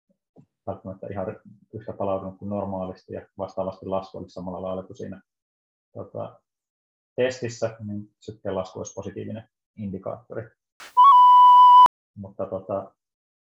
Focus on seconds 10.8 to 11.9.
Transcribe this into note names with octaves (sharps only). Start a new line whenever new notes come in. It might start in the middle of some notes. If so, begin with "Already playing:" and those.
B5
C#6
B5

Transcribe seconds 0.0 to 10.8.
välttämättä ihan yhtä palautunut kuin normaalisti ja vastaavasti lasku olisi samalla lailla kuin siinä tota, testissä, niin sykkeen lasku olisi positiivinen indikaattori.